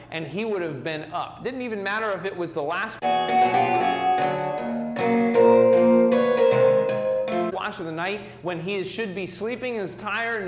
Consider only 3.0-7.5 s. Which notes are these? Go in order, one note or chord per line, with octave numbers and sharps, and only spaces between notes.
E2 F#4 G#4
F#4 G#4
B2 F#3
F4 G4
A4
F#2 F#4 G#4
D3 F#3
D#2
C#3 F#3 A#3
A#2 A#4 C5
F3 A#3
D2 B4 C#5
A#4 C5
C3 D#3 G#3
G#2
F3 A3